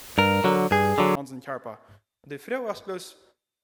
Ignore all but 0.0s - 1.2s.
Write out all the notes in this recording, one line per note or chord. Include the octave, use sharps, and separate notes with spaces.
G2 A#4
D3 F#3
G2 G#4
D3 F#3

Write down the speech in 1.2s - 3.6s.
unserem Körper. Die Frau ist bloß,